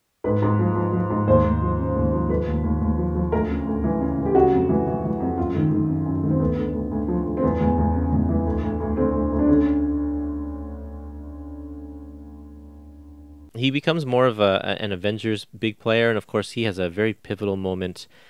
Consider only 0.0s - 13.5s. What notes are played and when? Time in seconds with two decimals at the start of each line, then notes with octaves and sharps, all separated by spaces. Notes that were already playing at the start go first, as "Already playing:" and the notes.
0.24 G#2 B4
0.42 G#2
0.59 F3
0.75 F3
0.93 F3
1.10 G#2
1.27 D#2 C5
1.44 D#2
1.62 F3
1.79 C#3
1.96 D#2
2.13 F3
2.29 F3 B4
2.47 D#2
2.64 D#2
2.81 D#2
2.98 F3
3.15 F3
3.32 D2 A#4
3.49 C#3
3.67 D2
3.84 E3
4.01 C#3
4.18 E3
4.26 G4
4.35 C#3 F#4
4.52 F2
4.69 E3
4.87 E3
5.04 E3
5.20 F2
5.37 F#2 F4
5.55 D#3
5.71 D#3
5.89 F#2
6.06 F#2
6.24 D#3
6.31 C4
6.40 D2 B3
6.58 D3
6.74 D2
6.91 D2
7.08 F3
7.26 D2
7.37 C4
7.43 E2 B3
7.61 E2
7.78 E2
7.94 C#3
8.12 E2
8.29 E3
8.46 D2
8.63 D2
8.80 D2
8.97 D3 C4
9.14 D2
9.32 D2
9.39 D4
9.48 D3 C#4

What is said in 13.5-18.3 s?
he becomes more of a- an Avengers big player, and of course he has a very pivotal moment